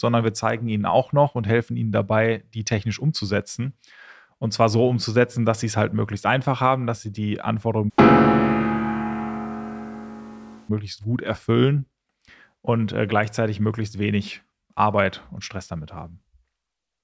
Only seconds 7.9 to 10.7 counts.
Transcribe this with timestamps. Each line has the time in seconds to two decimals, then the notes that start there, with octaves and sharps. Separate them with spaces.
7.98 D2 A#2 C#3 E3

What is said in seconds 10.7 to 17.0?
möglichst gut erfüllen und äh, gleichzeitig möglichst wenig Arbeit und Stress damit haben.